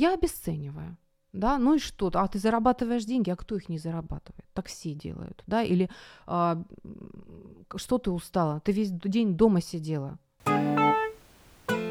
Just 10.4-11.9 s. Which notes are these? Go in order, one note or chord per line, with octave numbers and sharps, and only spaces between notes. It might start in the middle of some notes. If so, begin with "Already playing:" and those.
D3 G#3 B3 D4 G#4
A4
F3 A3 F4 B4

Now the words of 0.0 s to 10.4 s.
Я обесцениваю. Да, ну и что? А ты зарабатываешь деньги, а кто их не зарабатывает? Такси делают, да, или а, что ты устала? Ты весь день дома сидела,